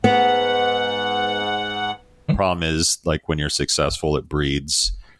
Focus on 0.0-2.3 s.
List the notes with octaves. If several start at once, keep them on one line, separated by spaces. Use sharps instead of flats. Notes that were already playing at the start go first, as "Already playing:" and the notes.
G#2 B3 F#5